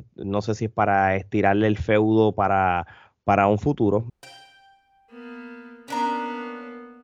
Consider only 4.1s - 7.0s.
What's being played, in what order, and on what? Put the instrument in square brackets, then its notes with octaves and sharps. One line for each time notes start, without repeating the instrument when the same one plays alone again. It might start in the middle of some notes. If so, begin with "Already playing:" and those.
[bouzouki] G5
[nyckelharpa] A#3 B3
[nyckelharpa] A#3 B3 [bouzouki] C#4 D4 A#5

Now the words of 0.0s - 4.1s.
No sé si es para estirarle el feudo para, para un futuro.